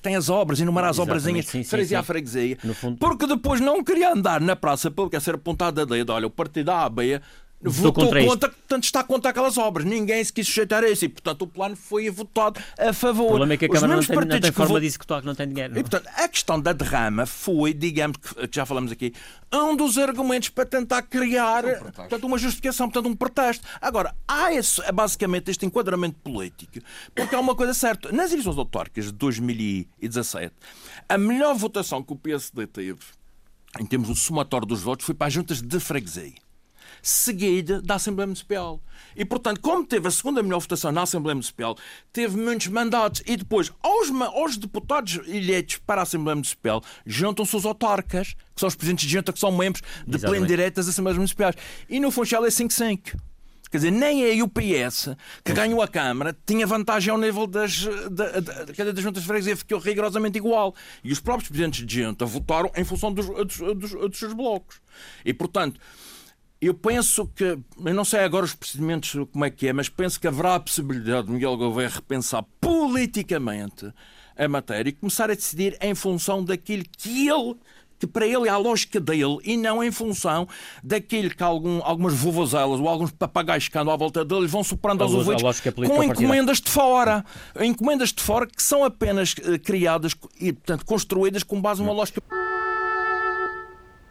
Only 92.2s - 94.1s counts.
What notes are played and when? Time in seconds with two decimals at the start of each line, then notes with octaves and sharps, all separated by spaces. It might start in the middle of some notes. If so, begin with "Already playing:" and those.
92.32 F#4 A4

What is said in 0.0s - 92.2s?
tem as obras, enumerar as obrazinhas, freguesia a freguesia, porque depois não queria andar na praça pública a ser apontado a dedo. Olha, o partido a B votou contra, contra portanto está contra aquelas obras. Ninguém se quis sujeitar a isso e, portanto, o plano foi votado a favor. O problema é que a Câmara não tem, não tem forma de executar, que não tem dinheiro. Não? E, portanto, a questão da derrama foi, digamos, que já falamos aqui, um dos argumentos para tentar criar um portanto, uma justificação, portanto, um protesto. Agora, há esse, basicamente este enquadramento político, porque há uma coisa certa. Nas eleições autárquicas de 2017, a melhor votação que o PSD teve, em termos do somatório dos votos, foi para as juntas de freguesia seguida da Assembleia Municipal. E, portanto, como teve a segunda melhor votação na Assembleia Municipal, teve muitos mandatos e depois, aos, aos deputados eleitos para a Assembleia Municipal, juntam-se os autarcas, que são os presidentes de junta, que são membros de pleno direito das Assembleias Municipais. E no Funchal é 5-5. Quer dizer, nem a UPS, que ganhou a Câmara, tinha vantagem ao nível das, da, da, das juntas de freguesia, ficou rigorosamente igual. E os próprios presidentes de junta votaram em função dos, dos, dos, dos seus blocos. E, portanto, eu penso que, eu não sei agora os procedimentos como é que é, mas penso que haverá a possibilidade de Miguel Gouveia repensar politicamente a matéria e começar a decidir em função daquilo que ele que para ele é a lógica dele e não em função daquilo que algum, algumas vovozelas ou alguns papagaios que andam à volta dele vão soprando aos ouvidos com encomendas de fora. Encomendas de fora que são apenas uh, criadas e, portanto, construídas com base numa lógica